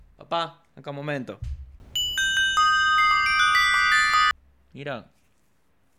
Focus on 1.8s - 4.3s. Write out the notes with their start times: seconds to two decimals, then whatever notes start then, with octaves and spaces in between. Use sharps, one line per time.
1.96 F#7
2.18 G6
2.37 G6
2.57 D#6
2.98 C7
3.11 D6
3.26 D7
3.39 F#6
3.55 B6
3.74 D6
3.92 A6
4.14 D#6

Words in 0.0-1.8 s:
Papá, acá un momento.